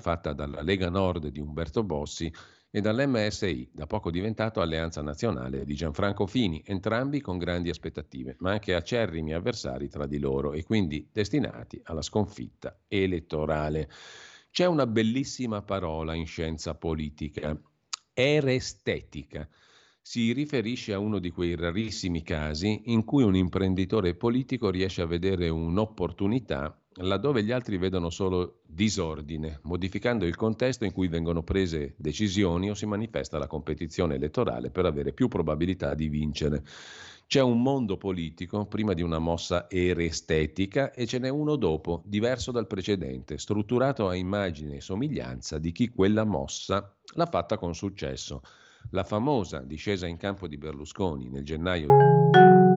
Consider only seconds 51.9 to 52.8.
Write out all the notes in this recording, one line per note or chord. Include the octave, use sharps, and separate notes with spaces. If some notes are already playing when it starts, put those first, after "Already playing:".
Already playing: C#3 G#4 G#5
E3
F#3 F#4 F#5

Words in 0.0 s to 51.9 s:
fatta dalla Lega Nord di Umberto Bossi e dall'MSI, da poco diventato Alleanza Nazionale di Gianfranco Fini, entrambi con grandi aspettative, ma anche acerrimi avversari tra di loro e quindi destinati alla sconfitta elettorale. C'è una bellissima parola in scienza politica, erestetica si riferisce a uno di quei rarissimi casi in cui un imprenditore politico riesce a vedere un'opportunità laddove gli altri vedono solo disordine, modificando il contesto in cui vengono prese decisioni o si manifesta la competizione elettorale per avere più probabilità di vincere. C'è un mondo politico prima di una mossa erestetica e ce n'è uno dopo, diverso dal precedente, strutturato a immagine e somiglianza di chi quella mossa l'ha fatta con successo. La famosa discesa in campo di Berlusconi nel gennaio